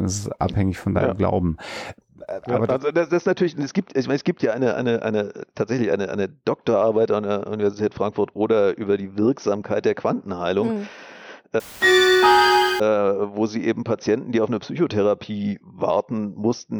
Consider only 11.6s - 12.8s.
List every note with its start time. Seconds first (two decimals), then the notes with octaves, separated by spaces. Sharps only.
11.82 F#4 D6 A6 A#6
12.22 G#4 G#5 A#5 D#6 G6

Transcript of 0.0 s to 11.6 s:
ist es abhängig von deinem ja. Glauben. Aber also das, das ist natürlich, es gibt, ich meine, es gibt ja eine, eine, eine, tatsächlich eine, eine Doktorarbeit an der Universität Frankfurt-Oder über die Wirksamkeit der Quantenheilung. Mhm. Äh,